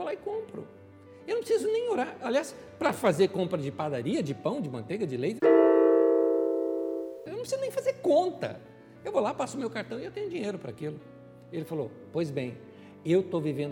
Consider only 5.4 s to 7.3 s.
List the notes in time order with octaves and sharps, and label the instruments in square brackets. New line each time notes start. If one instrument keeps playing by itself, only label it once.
[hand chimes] E4 G4 A4 A#4 C5 E5